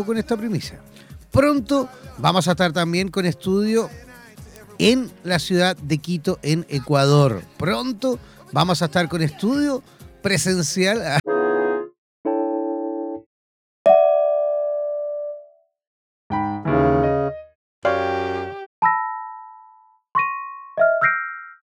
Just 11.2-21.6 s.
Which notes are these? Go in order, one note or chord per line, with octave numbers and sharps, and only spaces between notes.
C#3 E3 B3 D#4 F4 G#4
D4 E4 A4 C#5 G5 A5
D5 E5 F#5
G#2 G5 B5
D#2 C#3 E3
D#5
F#2 G4 C#5 D5 F5 G5 C6
A5 B5 E6 A#6
C6 C#6 A#6 D#7
D#5 E5 F6
E6 F6 G6 A#6 C7 D7